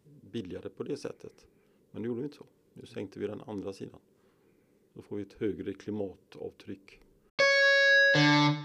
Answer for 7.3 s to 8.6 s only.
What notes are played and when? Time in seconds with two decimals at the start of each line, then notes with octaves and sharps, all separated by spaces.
7.40 C#5
8.15 D3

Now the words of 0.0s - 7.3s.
billigare på det sättet. Men det gjorde vi inte så. Nu sänkte vi den andra sidan. Då får vi ett högre klimatavtryck